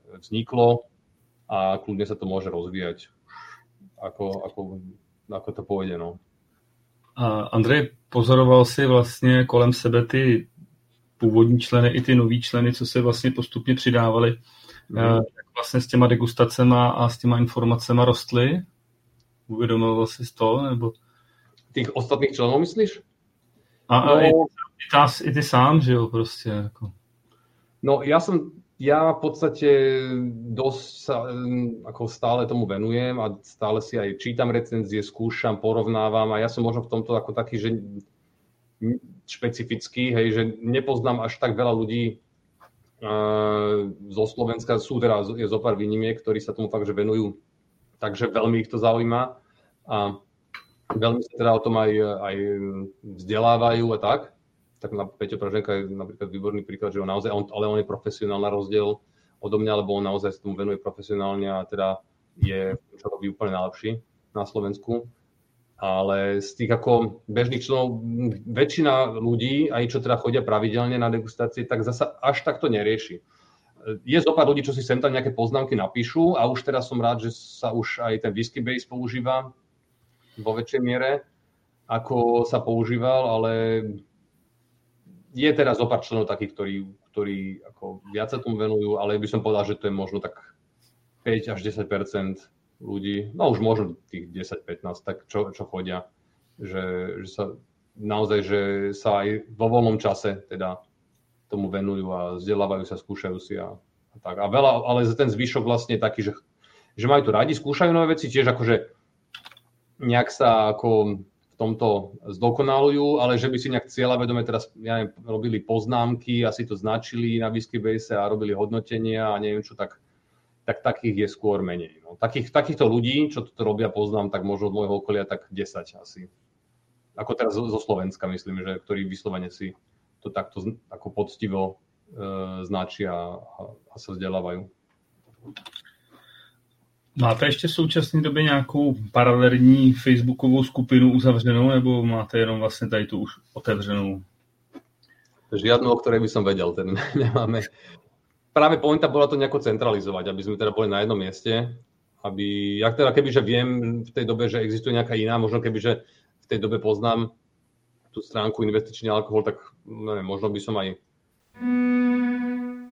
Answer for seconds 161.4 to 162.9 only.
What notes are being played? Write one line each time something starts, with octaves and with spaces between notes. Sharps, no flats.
B3